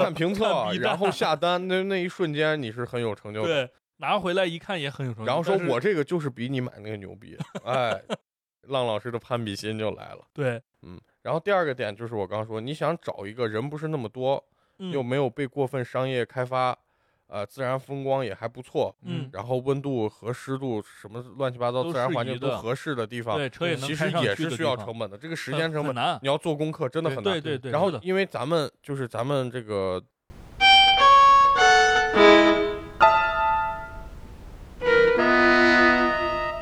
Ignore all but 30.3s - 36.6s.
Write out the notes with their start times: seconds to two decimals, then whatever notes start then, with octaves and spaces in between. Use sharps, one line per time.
30.61 G5
30.99 C#5
31.57 A4 F#5
32.14 G#3 E4
33.01 E5 A5 D#6 F6
34.83 A#4 B4
35.19 B3 F4 D#5 E5 A#5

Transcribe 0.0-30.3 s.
看评测然后下单， 那那一瞬间你是很有成就感。对，拿回来一看也很有成就。然后说我这个就是比你买那个牛逼，哎，浪老师的攀比心就来了。对，嗯，然后第二个点就是我刚说，你想找一个人不是那么多，嗯。又没有被过分商业开发，呃自然风光也还不错，嗯。然后温度和湿度什么乱七八糟自然环境都合适的地方，对，车也能其实也是需要成本的，这个时间成本。你要做功课真的很难。对对对，然后因为咱们就是咱们这个